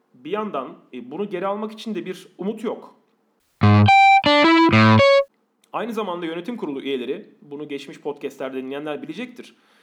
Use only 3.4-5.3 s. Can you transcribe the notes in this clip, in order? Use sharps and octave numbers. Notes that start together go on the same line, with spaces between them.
G#2
G5
D4
E4
A2
C#5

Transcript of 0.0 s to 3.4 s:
bir yandan e, bunu geri almak için de bir umut yok.